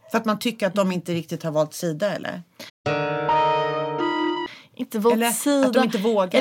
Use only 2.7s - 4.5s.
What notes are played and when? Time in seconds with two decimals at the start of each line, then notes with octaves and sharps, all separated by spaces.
2.86 D3 D#3
3.29 A4 D#5 A#5
3.99 D#4 F4 B5